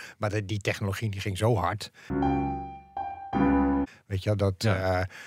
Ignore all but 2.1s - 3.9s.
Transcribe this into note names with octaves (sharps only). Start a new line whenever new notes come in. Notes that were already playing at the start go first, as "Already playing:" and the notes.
Already playing: C#2 C#3 F#3 C#4
G5
G5
C#2 C#3 G3 B3 G5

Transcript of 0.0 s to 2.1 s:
Maar de- die technologie die ging zo hard.